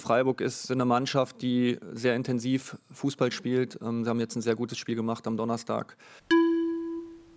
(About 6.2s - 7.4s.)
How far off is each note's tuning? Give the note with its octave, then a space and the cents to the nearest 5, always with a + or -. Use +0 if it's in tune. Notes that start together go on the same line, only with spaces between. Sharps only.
E4 +15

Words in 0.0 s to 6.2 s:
Freiburg ist eine Mannschaft, die sehr intensiv Fußball spielt. Ähm, sie haben jetzt ein sehr gutes Spiel gemacht am Donnerstag.